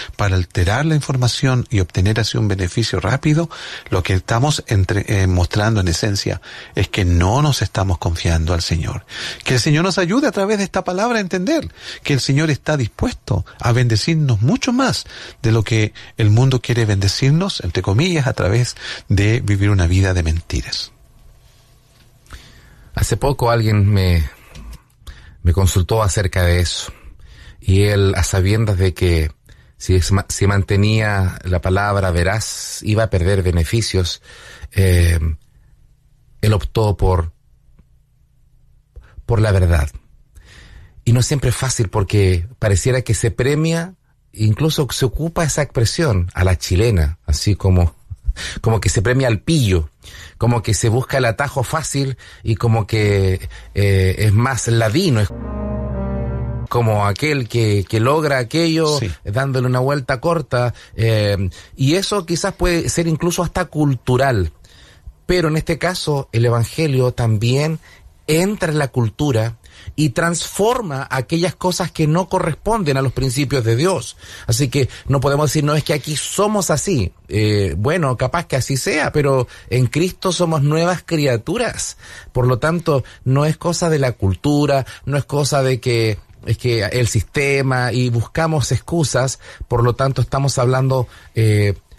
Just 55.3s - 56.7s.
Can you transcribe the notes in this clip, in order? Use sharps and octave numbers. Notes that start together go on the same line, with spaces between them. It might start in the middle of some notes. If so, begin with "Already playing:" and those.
Already playing: C2 A#2
G#3
G3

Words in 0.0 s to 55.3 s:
para alterar la información y obtener así un beneficio rápido, lo que estamos entre, eh, mostrando en esencia es que no nos estamos confiando al Señor. Que el Señor nos ayude a través de esta palabra a entender que el Señor está dispuesto a bendecirnos mucho más de lo que el mundo quiere bendecirnos, entre comillas, a través de vivir una vida de mentiras. Hace poco alguien me me consultó acerca de eso. Y él, a sabiendas de que si, si mantenía la palabra veraz, iba a perder beneficios, eh, él optó por, por la verdad. Y no siempre es fácil porque pareciera que se premia, incluso se ocupa esa expresión a la chilena, así como como que se premia al pillo, como que se busca el atajo fácil y como que eh, es más ladino, es